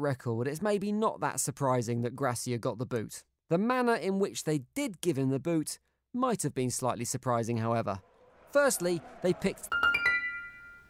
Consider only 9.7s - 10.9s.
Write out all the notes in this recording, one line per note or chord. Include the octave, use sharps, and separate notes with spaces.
F6
F6
D7
B6